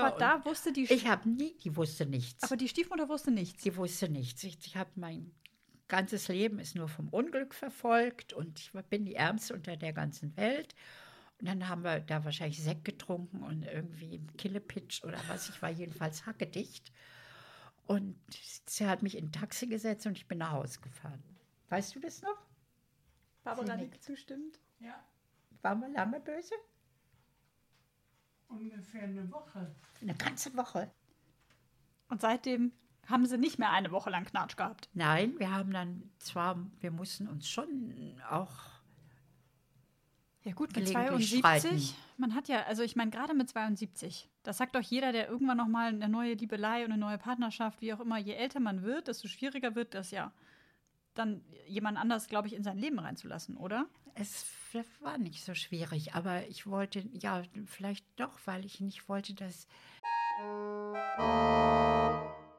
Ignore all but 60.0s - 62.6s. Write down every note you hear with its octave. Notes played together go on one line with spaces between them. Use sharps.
G#5 A#5
G#3
E5 G5
D#2 A3 A#3 D#5 B5